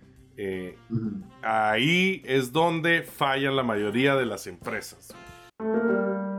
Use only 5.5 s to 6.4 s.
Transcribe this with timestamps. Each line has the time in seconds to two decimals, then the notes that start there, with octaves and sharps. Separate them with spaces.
5.60 A3
5.74 A#3
5.89 G3